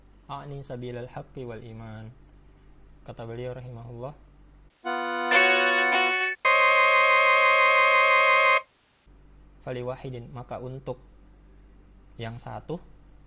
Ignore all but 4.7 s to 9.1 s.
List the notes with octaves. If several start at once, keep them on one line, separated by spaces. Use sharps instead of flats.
B3 F4 F#5
F#4 C#5 A6 C#7
F#4
C5 C#5 D#5 C6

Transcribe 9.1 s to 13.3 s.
fali wahidin maka untuk yang satu